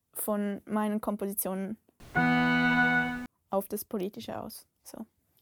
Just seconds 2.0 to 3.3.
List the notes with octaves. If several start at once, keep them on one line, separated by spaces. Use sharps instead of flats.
E3 B3 F#5